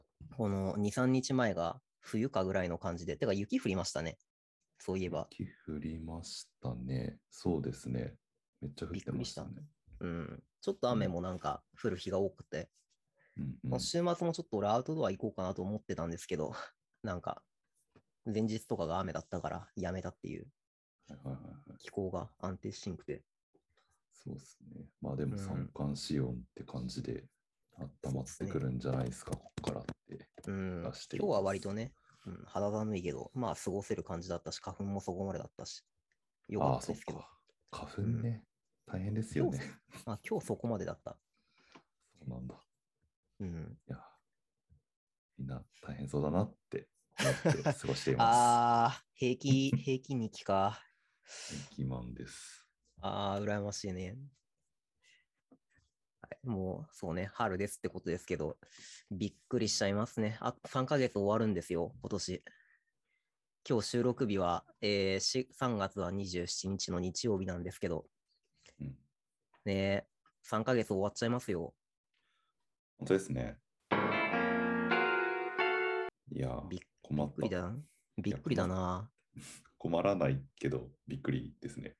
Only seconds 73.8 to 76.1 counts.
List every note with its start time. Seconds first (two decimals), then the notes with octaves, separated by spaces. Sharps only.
73.92 G#2 C#3 E3 G3 A3 A#3
74.12 E4 F4
74.31 F2 A#3 C#4
74.91 F4 F#4 G#4 A#4 B4 F5
75.59 F#4 A4 F5